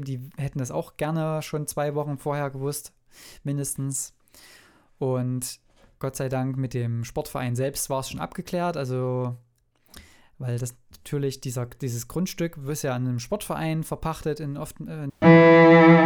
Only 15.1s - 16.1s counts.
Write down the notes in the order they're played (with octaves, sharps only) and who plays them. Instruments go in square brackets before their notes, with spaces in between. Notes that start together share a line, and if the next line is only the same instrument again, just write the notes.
[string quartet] E3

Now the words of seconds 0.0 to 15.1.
Die hätten das auch gerne schon zwei Wochen vorher gewusst, mindestens. Und Gott sei Dank mit dem Sportverein selbst war es schon abgeklärt. Also, weil das natürlich dieser, dieses Grundstück ist ja an einem Sportverein verpachtet in, oft, in